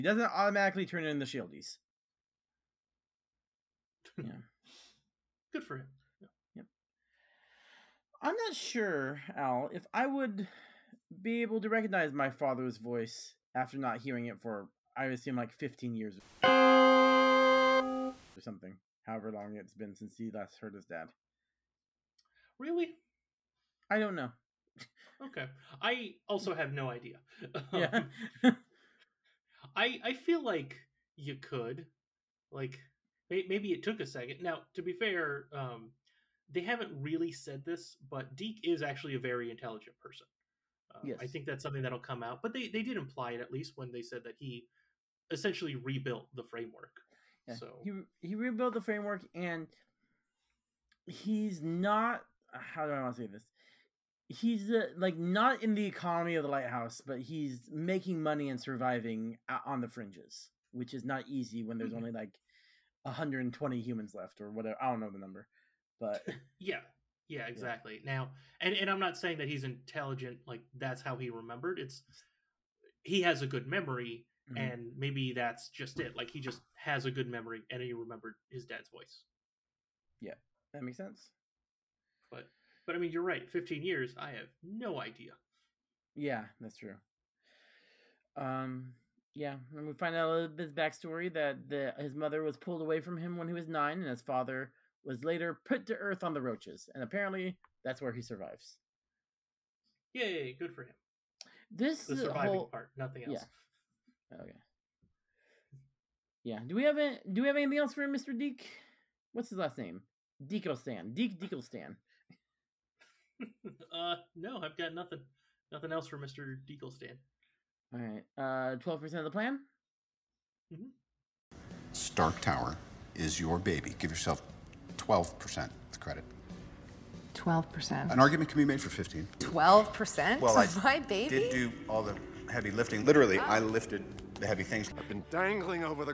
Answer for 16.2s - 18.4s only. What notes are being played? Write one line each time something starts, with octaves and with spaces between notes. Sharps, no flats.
C4 G#4 C5 F#5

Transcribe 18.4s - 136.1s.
or something, however long it's been since he last heard his dad. Really? I don't know. Okay. I also have no idea. Yeah. Um, I I feel like you could, like maybe it took a second. Now, to be fair, um, they haven't really said this, but Deke is actually a very intelligent person. Uh, I think that's something that'll come out, but they they did imply it at least when they said that he essentially rebuilt the framework. Yeah. So He he rebuilt the framework and he's not how do I want to say this? He's uh, like not in the economy of the lighthouse, but he's making money and surviving on the fringes, which is not easy when there's Mhm. only like 120 humans left or whatever. I don't know the number, but Yeah, yeah, exactly. Now, and and I'm not saying that he's intelligent, like that's how he remembered. It's he has a good memory, Mhm. and maybe that's just it. Like he just has a good memory, and he remembered his dad's voice. yeah, that makes sense. But but I mean, you're right. 15 years, I have no idea. Yeah, that's true. Um, yeah, and we find out a little bit of his backstory that the his mother was pulled away from him when he was nine, and his father was later put to earth on the roaches, and apparently that's where he survives. Yay, good for him. This The surviving whole part, nothing else. Yeah. Okay. Yeah. Do we have any, Do we have anything else for Mr. Deke? What's his last name? Dekostan. Deke Dekostan. uh, no, I've got nothing. Nothing else for Mister Deaglestan. All right. Uh, twelve percent of the plan. hmm Stark Tower is your baby. Give yourself 12% of the credit. 12%. An argument can be made for 15. 12%? Well, I My baby? did do all the heavy lifting. Literally, I lifted the heavy things. I've been dangling over the